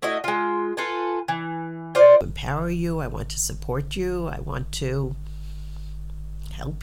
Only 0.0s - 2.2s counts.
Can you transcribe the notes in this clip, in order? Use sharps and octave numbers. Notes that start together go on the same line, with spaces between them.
A3 E4 F#4 D#5
G#3 F4
F4 A4 B4 G#5
E3
F4 C5 D5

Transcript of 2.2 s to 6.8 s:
empower you, I want to support you, I want to help